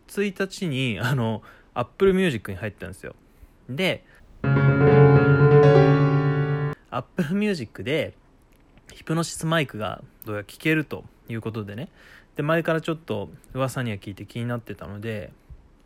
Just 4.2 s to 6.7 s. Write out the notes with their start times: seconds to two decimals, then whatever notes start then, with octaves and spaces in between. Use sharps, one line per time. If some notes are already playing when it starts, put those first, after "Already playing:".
4.44 C#3
4.56 C#3
4.68 C#3
4.80 D3
4.87 C#3
4.92 D3
5.16 C#3
5.39 D3
5.51 D3
5.63 C#4
5.75 G4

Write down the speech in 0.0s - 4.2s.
1日に、あの、Apple Music に入ったんですよ。で、